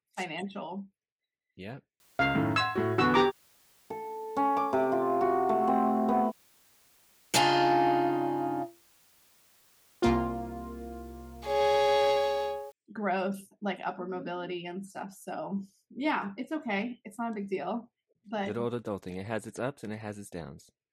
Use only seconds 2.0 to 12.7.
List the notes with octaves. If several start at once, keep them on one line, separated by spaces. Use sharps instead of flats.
C#2 F5
F#2 A2 D#3
F#5 C6 E6 G#6
A2 F#4
E2 D3 B3 F#4 E6
G4 A#5 D6
A4
C#4
D6
C3
F4
F#4
A3
C4
B3
G2 C#3 D4 D#4 F4 G#4
C2 A#3 F4
G#4 C#5